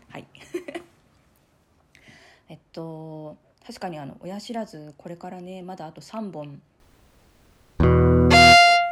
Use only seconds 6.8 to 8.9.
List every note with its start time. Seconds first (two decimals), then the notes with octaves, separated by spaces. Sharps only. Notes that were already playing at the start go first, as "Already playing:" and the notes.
7.80 E2 B2
8.30 F5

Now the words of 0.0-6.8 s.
はい。えっと確かにあの親知らずこれからねまだあと3本